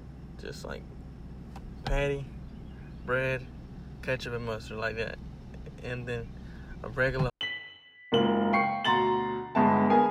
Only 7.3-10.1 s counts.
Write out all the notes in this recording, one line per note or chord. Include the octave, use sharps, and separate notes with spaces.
B6 F#7
F#1 G#2 A#3 F4 F#7
F5 G5 C#6 C7 C#7
D2 B2 A#5 C6 A6 F#7
G1 G#3 B3 E5 A5
B3 G#4 A#4 G#5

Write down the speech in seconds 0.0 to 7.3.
just like patty, bread, ketchup and mustard, like that, and then a regular